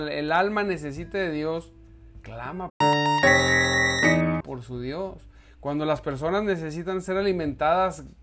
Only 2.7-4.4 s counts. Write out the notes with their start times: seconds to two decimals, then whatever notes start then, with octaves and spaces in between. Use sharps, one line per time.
2.80 D3 A#5
3.23 F1 C#5 G5 A#6 B6
4.03 E2 D#4 C#7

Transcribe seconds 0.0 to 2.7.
el, alma necesite de Dios, clama